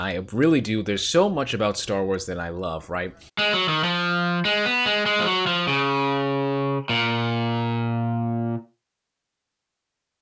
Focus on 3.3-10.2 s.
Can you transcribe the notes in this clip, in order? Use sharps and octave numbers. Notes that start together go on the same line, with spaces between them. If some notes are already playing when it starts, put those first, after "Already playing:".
G#3
F#3
D#3
F3
G#3
B3
G#3
G#3
F3
F#3
F3
C#3
A#2